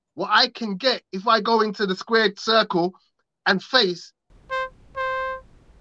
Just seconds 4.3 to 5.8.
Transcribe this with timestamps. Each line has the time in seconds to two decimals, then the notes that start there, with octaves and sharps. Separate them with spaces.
4.51 C5
4.96 C5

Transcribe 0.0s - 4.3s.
what I can get if I go into the squared circle and face